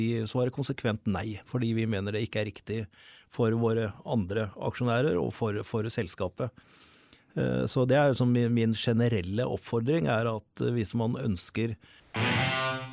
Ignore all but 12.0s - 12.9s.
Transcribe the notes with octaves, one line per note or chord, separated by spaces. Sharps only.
A2
B2
F2
A2
C3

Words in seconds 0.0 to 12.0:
vi svarer konsekvent nei, fordi vi mener det ikke er riktig for våre andre aksjonærer og for, for selskapet. Eh, Så det er jo som min, generelle oppfordring, er at hvis man ønsker